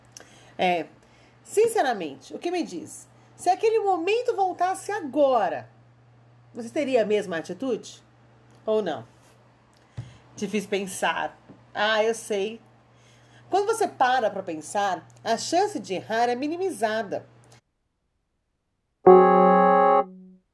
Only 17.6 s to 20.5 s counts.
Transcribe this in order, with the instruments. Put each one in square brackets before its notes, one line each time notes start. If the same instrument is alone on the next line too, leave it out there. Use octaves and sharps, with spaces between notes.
[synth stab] F#3 [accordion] C4 G#4 C#5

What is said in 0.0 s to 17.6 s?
É, sinceramente, o que me diz? Se aquele momento voltasse agora, você teria a mesma atitude? Ou não? Difícil pensar. Ah, eu sei. Quando você para para pensar, a chance de errar é minimizada,